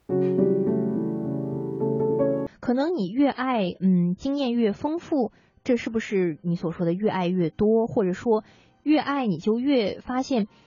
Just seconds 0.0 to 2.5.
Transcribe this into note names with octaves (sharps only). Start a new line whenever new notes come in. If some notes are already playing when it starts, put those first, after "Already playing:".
C#3 F#3 F#4
E3 G3 G4
C#3 A3 A4
E3
C#3
E3
C#3 A3 A4
A3 A4
E3
C#4 C#5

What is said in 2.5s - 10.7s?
可能你越爱，嗯，经验越丰富。这是不是你所说的越爱越多，或者说越爱你就越发现